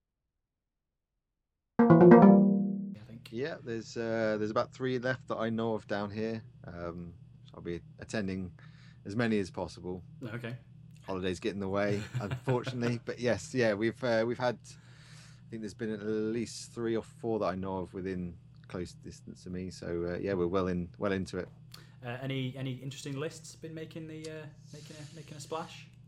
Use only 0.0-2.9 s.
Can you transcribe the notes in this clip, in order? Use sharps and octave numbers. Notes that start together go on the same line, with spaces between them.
A#3
E3
F3
A#3
G3